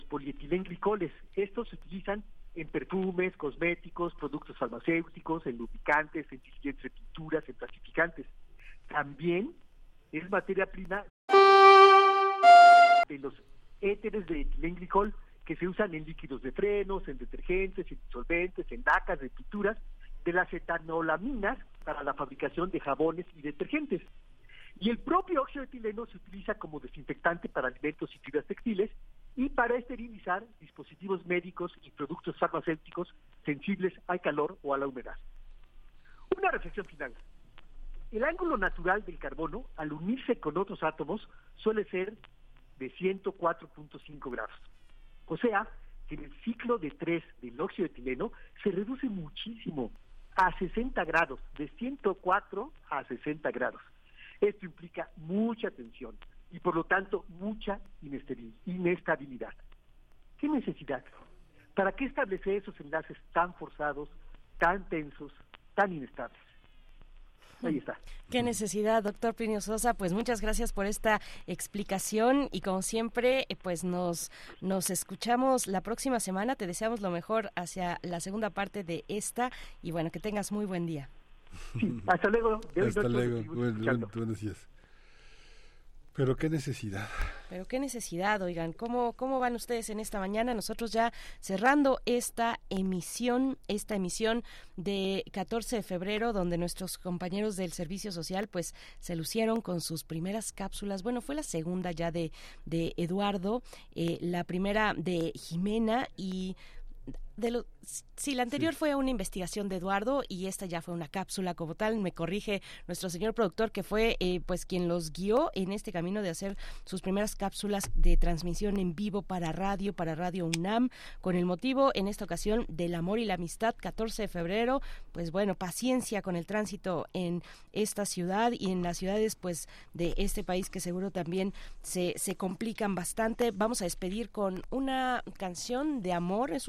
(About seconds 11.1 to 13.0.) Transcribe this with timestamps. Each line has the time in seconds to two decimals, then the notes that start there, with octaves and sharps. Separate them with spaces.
11.31 G4
12.44 F5